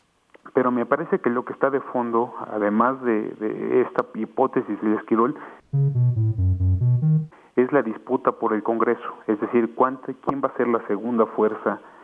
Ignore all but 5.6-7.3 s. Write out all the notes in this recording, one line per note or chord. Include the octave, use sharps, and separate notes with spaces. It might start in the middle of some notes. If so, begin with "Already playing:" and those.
C#3
B2
A2
F#2
F#2
B2
D#3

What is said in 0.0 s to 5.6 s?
pero me parece que lo que está de fondo, además de, esta hipótesis de Esquirol,